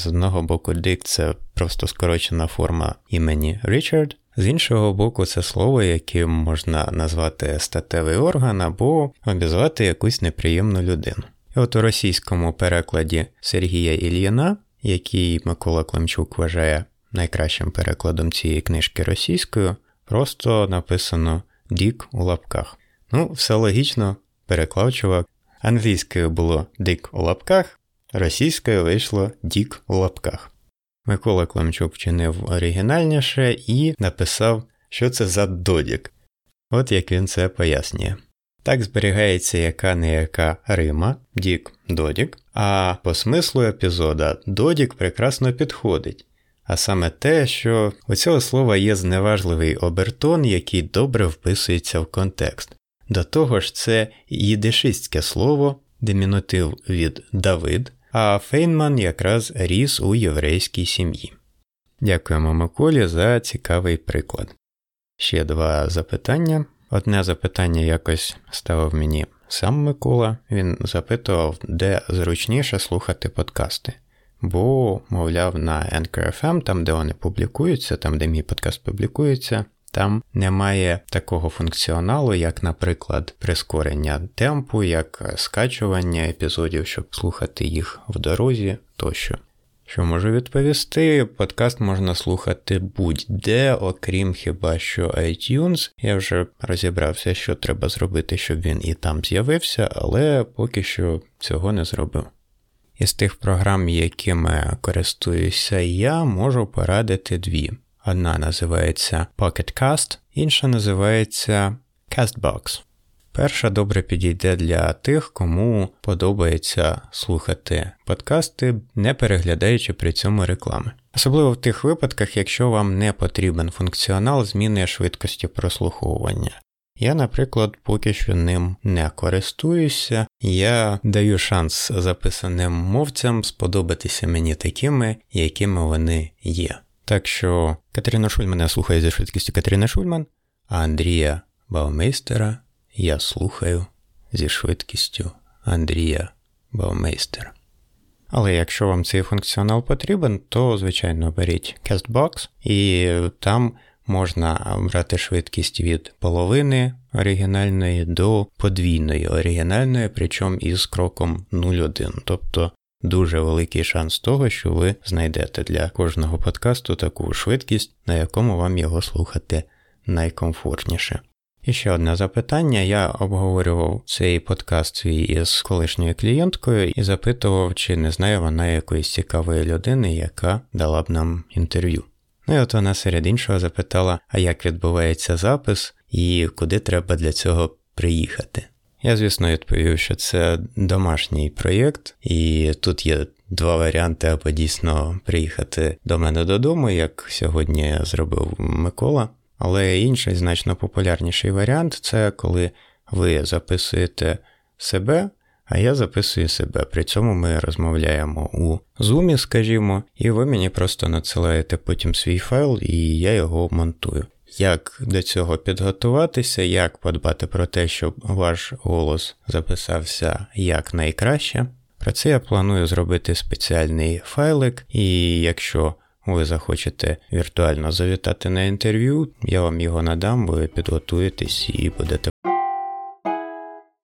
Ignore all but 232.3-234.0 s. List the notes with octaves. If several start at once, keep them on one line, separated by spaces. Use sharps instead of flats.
F4 G4 F#5
E4 G#4 F#5 G#5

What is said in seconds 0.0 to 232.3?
З одного боку, Дик це просто скорочена форма імені Річард, з іншого боку, це слово, яким можна назвати статевий орган або обізвати якусь неприємну людину. І от у російському перекладі Сергія Ільїна, який Микола Климчук вважає найкращим перекладом цієї книжки російською, просто написано Дік у лапках. Ну, все логічно, переклав чувак. Англійською було Дік у лапках, російською вийшло Дік у лапках. Микола Климчук вчинив оригінальніше і написав, що це за додік. От як він це пояснює. Так зберігається яка не яка Рима, Дік Додік, а по смислу епізода Додік прекрасно підходить. А саме те, що у цього слова є зневажливий обертон, який добре вписується в контекст. До того ж, це їдишистське слово, димінутив від Давид, а Фейнман якраз ріс у єврейській сім'ї. Дякуємо Миколі за цікавий приклад. Ще два запитання. Одне запитання якось ставив мені сам Микола, він запитував, де зручніше слухати подкасти. Бо, мовляв, на Anchor.fm, там, де вони публікуються, там, де мій подкаст публікується, там немає такого функціоналу, як, наприклад, прискорення темпу, як скачування епізодів, щоб слухати їх в дорозі тощо. Що можу відповісти? Подкаст можна слухати будь-де, окрім хіба що iTunes. Я вже розібрався, що треба зробити, щоб він і там з'явився, але поки що цього не зробив. Із тих програм, якими користуюся я, можу порадити дві. Одна називається Pocket Cast, інша називається Castbox. Перша добре підійде для тих, кому подобається слухати подкасти, не переглядаючи при цьому реклами. Особливо в тих випадках, якщо вам не потрібен функціонал зміни швидкості прослуховування. Я, наприклад, поки що ним не користуюся, я даю шанс записаним мовцям сподобатися мені такими, якими вони є. Так що Катерина Шульмана слухає за швидкістю Катерина Шульман, а Андрія Баумейстера я слухаю зі швидкістю Андрія Баумейстера. Але якщо вам цей функціонал потрібен, то, звичайно, беріть CastBox, і там можна брати швидкість від половини оригінальної до подвійної оригінальної, причому із кроком 0,1. Тобто дуже великий шанс того, що ви знайдете для кожного подкасту таку швидкість, на якому вам його слухати найкомфортніше. І ще одне запитання. Я обговорював цей подкаст свій із колишньою клієнткою і запитував, чи не знає вона якоїсь цікавої людини, яка дала б нам інтерв'ю. Ну і от вона серед іншого запитала, а як відбувається запис і куди треба для цього приїхати. Я, звісно, відповів, що це домашній проєкт, і тут є два варіанти, або дійсно приїхати до мене додому, як сьогодні зробив Микола. Але інший значно популярніший варіант це коли ви записуєте себе, а я записую себе. При цьому ми розмовляємо у Zoom, скажімо, і ви мені просто надсилаєте потім свій файл, і я його монтую. Як до цього підготуватися, як подбати про те, щоб ваш голос записався якнайкраще. Про це я планую зробити спеціальний файлик, і якщо ви захочете віртуально завітати на інтерв'ю, я вам його надам, ви підготуєтесь і будете